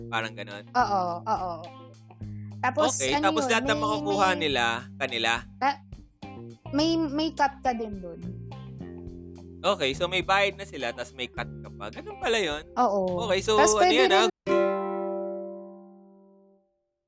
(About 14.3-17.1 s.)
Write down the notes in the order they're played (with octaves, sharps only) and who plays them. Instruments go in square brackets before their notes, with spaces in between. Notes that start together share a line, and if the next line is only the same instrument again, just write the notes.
[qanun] G3 F4 E5